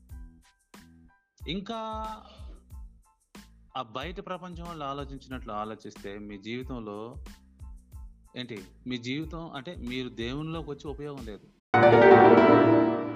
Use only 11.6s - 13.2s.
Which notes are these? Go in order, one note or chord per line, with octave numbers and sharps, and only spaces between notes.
A#2 F#5
D5
A#3 A#4
G4
A#2 F#4
E4
A#3
E4
A#2 D4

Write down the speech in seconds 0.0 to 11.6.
ఇంకా ఆ బయట ప్రపంచం వాళ్ళు ఆలోచించినట్లు ఆలోచిస్తే మీ జీవితంలో ఏంటి? మీ జీవితం అంటే మీరు దేవునిలోకి వచ్చి ఉపయోగం లేదు.